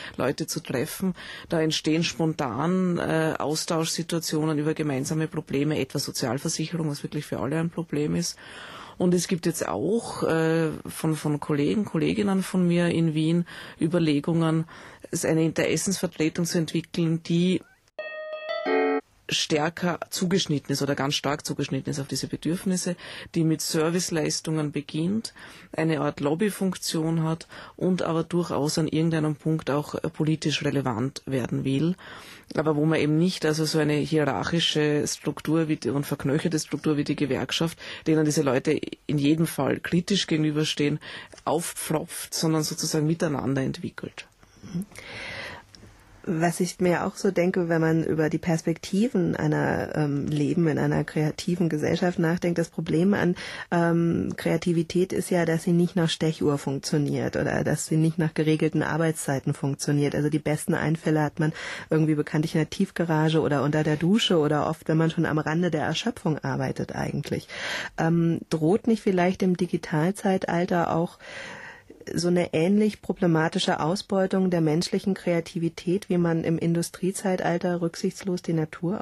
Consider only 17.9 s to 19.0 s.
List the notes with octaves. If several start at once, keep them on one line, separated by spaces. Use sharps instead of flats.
D#5
D#5
E5
C#4 F#4 A4 F#5